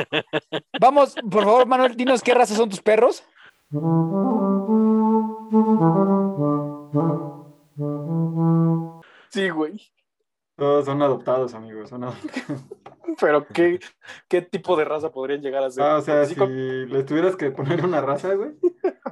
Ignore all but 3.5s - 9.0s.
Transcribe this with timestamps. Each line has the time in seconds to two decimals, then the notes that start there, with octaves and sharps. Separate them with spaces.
3.71 D3
3.81 E3
4.09 G3
4.24 C4
4.31 A3
4.37 G3
4.65 A3
5.51 A3
5.65 A3
5.78 E3
5.93 G3
6.07 G3
6.35 D3
6.92 D3
7.00 E3
7.09 D3
7.76 D3
8.05 E3
8.33 E3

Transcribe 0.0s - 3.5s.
Vamos, por favor, Manuel, dinos qué raza son tus perros.